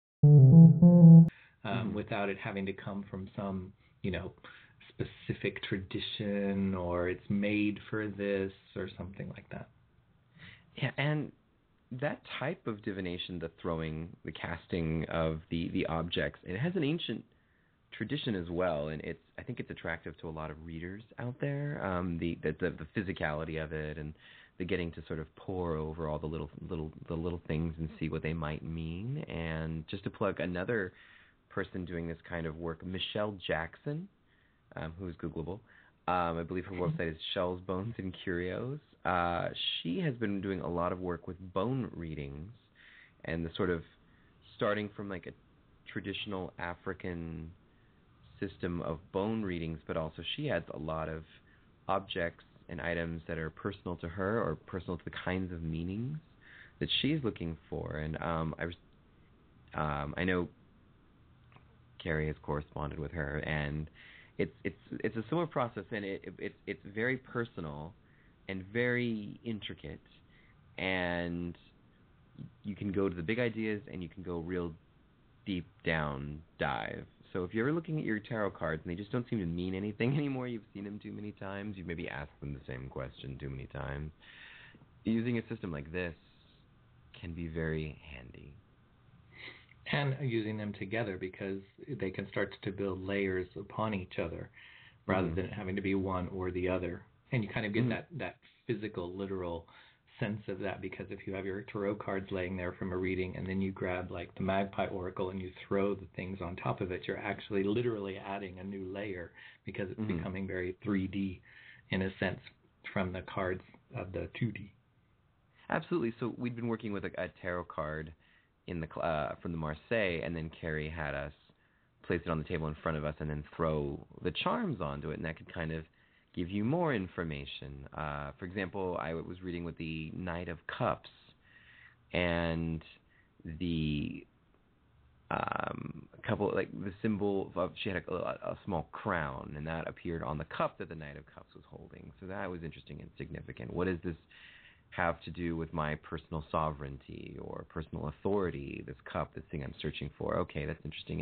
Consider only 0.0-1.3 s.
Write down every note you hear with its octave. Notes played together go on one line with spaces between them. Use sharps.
D3
C3
E3
F3
E3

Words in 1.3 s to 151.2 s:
um, Mhm. without it having to come from some you know specific tradition or it's made for this or something like that. Yeah, and that type of divination, the throwing, the casting of the the objects, it has an ancient tradition as well, and it's I think it's attractive to a lot of readers out there. Um, the, the the the physicality of it and the getting to sort of pore over all the little little the little things and see what they might mean. And just to plug another person doing this kind of work, Michelle Jackson, um, who is Googleable. Um, I believe her website is Shells, Bones, and Curios. Uh, she has been doing a lot of work with bone readings and the sort of starting from like a traditional African system of bone readings, but also she has a lot of objects and items that are personal to her or personal to the kinds of meanings that she's looking for. And um, I was, um, I know Carrie has corresponded with her, and it's it's it's a similar process, and it, it it's it's very personal and very intricate, and you can go to the big ideas and you can go real deep down dive. So if you're looking at your tarot cards and they just don't seem to mean anything anymore, you've seen them too many times, you've maybe asked them the same question too many times. Using a system like this can be very handy. And using them together because they can start to build layers upon each other rather Mhm. than having to be one or the other. And you kind of get Mhm. that, that physical, literal sense of that because if you have your tarot cards laying there from a reading and then you grab like the magpie oracle and you throw the things on top of it, you're actually literally adding a new layer because it's Mhm. becoming very 3D in a sense from the cards of the 2D. Absolutely. So we'd been working with a, a tarot card in the uh, from the Marseille, and then Carrie had us place it on the table in front of us, and then throw the charms onto it, and that could kind of give you more information. Uh, for example, I was reading with the Knight of Cups, and the um, a couple like the symbol of she had a, a, a small crown, and that appeared on the cup that the Knight of Cups was holding. So that was interesting and significant. what is this have to do with my personal sovereignty or personal authority? This cup, this thing I'm searching for. Okay, that's interesting.